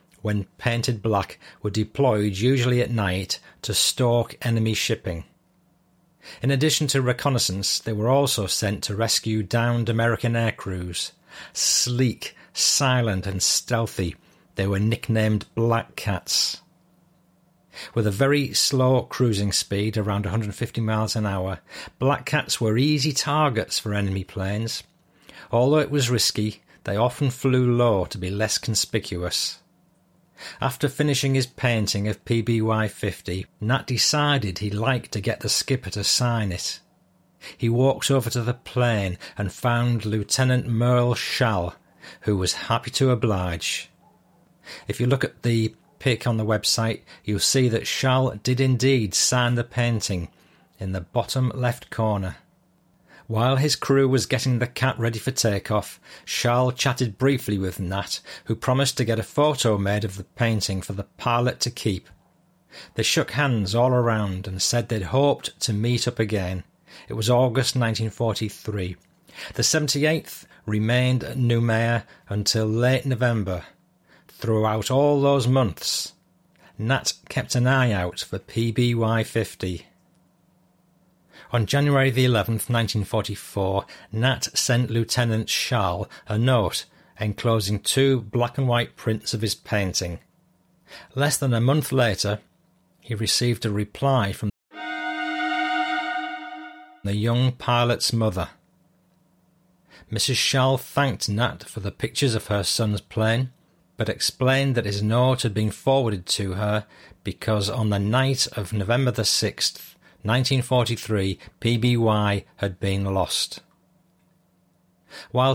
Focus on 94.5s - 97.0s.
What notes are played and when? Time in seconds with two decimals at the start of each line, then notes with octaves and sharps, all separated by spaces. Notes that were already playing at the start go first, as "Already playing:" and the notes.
94.75 D#4 F5 F#5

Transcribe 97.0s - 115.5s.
the young pilot's mother. Mrs. Schall thanked Nat for the pictures of her son's plane, but explained that his note had been forwarded to her because on the night of November the 6th, 1943, PBY had been lost. While